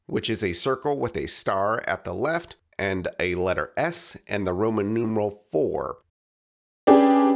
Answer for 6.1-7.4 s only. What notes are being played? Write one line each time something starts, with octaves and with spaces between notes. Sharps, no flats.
C#4 D4 G4 G#4 B4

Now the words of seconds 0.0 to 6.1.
which is a circle with a star at the left and a letter S and the Roman numeral 4.